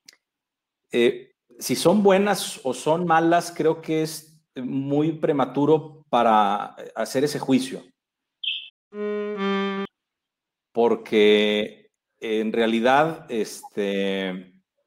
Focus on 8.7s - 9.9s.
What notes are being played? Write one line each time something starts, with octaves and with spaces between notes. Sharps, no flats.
G#3
G3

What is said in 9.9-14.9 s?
porque en realidad este,